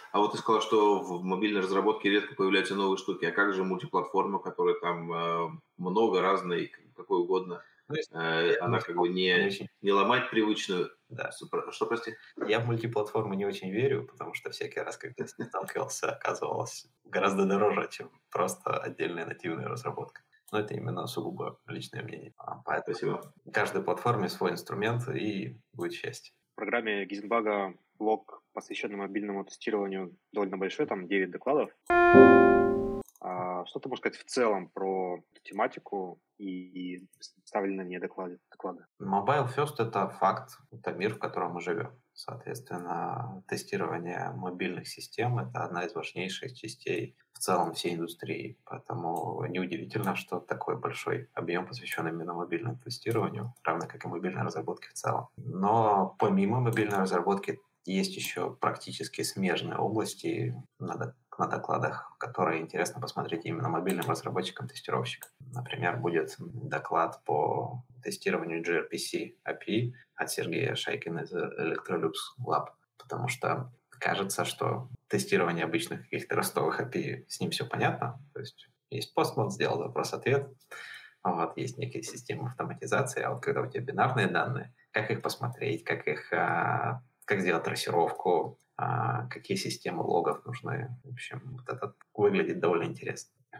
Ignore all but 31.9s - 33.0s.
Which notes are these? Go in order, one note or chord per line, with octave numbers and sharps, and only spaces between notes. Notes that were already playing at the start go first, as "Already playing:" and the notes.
Already playing: F4
A2 G3 C4 G4 C5